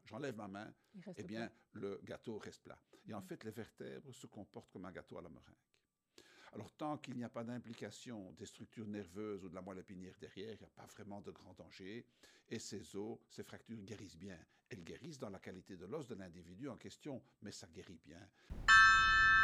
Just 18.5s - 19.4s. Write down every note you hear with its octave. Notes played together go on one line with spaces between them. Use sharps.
C#6 E6 G6 A6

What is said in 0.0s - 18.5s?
J'enlève ma main, eh bien, le gâteau reste plat. Et en fait, les vertèbres se comportent comme un gâteau à la meringue. Alors, tant qu'il n'y a pas d'implication des structures nerveuses ou de la moelle épinière derrière, il n'y a pas vraiment de grand danger. Et ces os, ces fractures guérissent bien. Elles guérissent dans la qualité de l'os de l'individu en question, mais ça guérit bien.